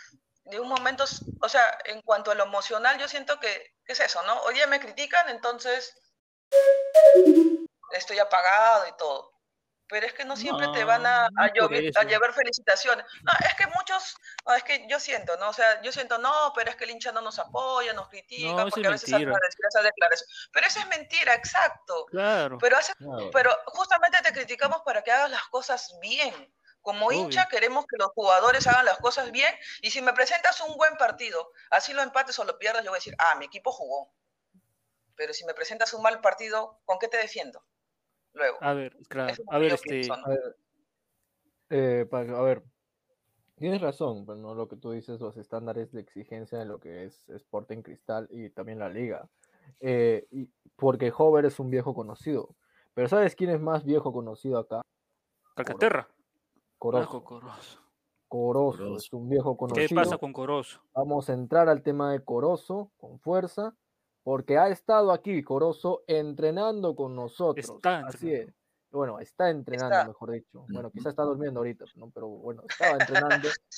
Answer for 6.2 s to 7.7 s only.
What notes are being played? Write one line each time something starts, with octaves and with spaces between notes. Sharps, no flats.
C#5
D#5
C#5
F#4
D#4
E4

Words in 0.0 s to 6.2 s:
de un momento, o sea, en cuanto a lo emocional, yo siento que, que es eso, ¿no? Hoy día me critican, entonces